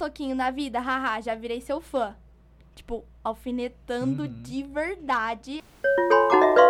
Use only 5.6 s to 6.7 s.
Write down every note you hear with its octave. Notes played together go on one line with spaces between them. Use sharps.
C#5
F4
A4 C#5 G5 G#5 B5 C6
D#4 F#4 F#5 A5 A#5 D6
D#5 E5
B4 D5 E5 F5 C6 C#6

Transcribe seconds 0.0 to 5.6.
toquinho na vida? Haha, já virei seu fã. Tipo, alfinetando Uhum. de verdade